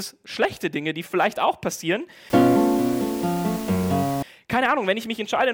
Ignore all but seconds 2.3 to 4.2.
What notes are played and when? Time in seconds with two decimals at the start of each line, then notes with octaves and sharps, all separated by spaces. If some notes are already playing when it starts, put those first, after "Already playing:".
2.33 B2 C#4 F4
2.56 A3
2.78 B2
3.01 A3
3.23 F3
3.45 A3
3.68 F#2
3.90 C#3